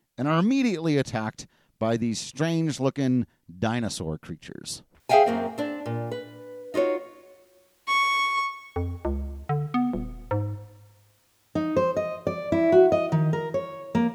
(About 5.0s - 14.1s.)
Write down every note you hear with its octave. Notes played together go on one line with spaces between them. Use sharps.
G#4 C5 E5 F5 G5 G#5
F#2 A#3 C4
C4 D4
A#2
B4
D#4 F4 F#4 C#5
C#6
F2
C#2
D3
B3
D#1
G#2
D#4
C5
D#5
D5
E4
F#4
D#5
D#3
A#4
C#5
A#3